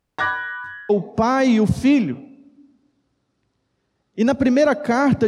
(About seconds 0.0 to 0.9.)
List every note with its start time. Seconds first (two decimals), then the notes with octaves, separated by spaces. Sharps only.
0.19 B5 D6 F#6 G#6 A#6